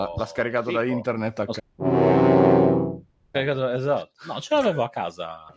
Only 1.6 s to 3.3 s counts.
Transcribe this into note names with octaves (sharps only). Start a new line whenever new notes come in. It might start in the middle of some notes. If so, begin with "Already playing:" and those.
F#2 C3 E3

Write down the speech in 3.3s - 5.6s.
scaricato, esatto. No, ce l'avevo a casa.